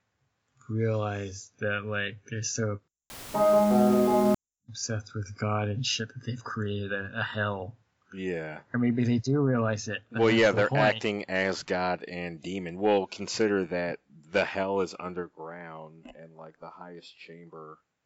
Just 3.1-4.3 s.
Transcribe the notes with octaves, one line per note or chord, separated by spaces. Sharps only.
G#3 D#4
G#3
B2
B2
G#3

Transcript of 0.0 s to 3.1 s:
realize that like they're so